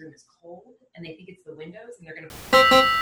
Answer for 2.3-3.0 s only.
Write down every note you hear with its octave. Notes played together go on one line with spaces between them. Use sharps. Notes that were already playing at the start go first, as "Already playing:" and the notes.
C4 E6 G6 B6 F7
C4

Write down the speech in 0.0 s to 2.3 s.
room is cold and they think it's the windows and they're going to